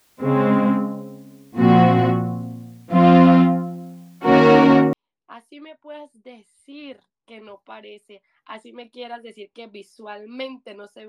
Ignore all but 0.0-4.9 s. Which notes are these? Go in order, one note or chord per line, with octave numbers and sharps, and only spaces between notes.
C#3 G#3 C4
A#2 F3 C4 F#4
F3 C4 F4
D#3 A#3 C#4 F#4 A#4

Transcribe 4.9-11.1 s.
así me puedes decir que no parece, así me quieras decir que visualmente no ve